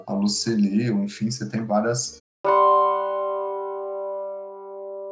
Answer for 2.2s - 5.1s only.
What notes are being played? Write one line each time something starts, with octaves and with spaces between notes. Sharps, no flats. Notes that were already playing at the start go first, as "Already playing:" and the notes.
G3 F#5 C6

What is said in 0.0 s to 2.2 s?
a Lucy Liu, enfim, você tem várias